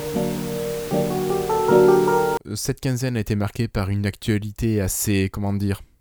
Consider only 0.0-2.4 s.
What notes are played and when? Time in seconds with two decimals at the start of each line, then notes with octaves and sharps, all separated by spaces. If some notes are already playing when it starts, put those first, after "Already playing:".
Already playing: D3 D4 A#4
0.14 D3 F#3 A#3 D4
0.91 D3 F#3 A#3 D4 G4
1.10 F#4
1.30 G4
1.49 A4
1.68 D3 F#3 A#3 D4 A#4
1.88 G4
2.08 A#4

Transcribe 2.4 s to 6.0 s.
cette quinzaine a été marquée par une actualité assez, comment dire,